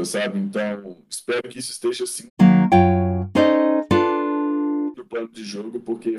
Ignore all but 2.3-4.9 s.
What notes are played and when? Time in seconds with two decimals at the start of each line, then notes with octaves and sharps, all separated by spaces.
2.39 D#3 F#3 A#3
2.72 F#2 F4 C#5 G5
3.35 C#4 D#4 A4 C5 D5 D#5
3.91 D4 F4 A4 B4 D5